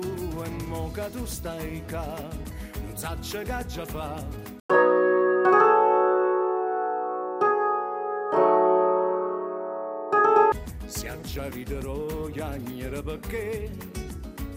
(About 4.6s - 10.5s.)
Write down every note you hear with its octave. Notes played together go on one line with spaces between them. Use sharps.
F#3 B3 D#4 C#5
F#4
G#4
A4
G#4
F#3 A3 D#4
G#4
A4
G#4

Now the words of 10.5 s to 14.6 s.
si ridere chiagnere perché